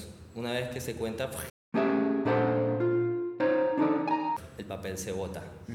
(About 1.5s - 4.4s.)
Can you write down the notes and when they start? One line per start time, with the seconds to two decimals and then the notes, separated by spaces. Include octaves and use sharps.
1.74 A3 C#4 G4 G#4 D#5 E5
2.25 A#2 D4 A4 C5 F#5
2.80 F4
3.40 D#4 C5 C#5
3.77 D4 D#4 A4 D5
4.08 G#5 A#5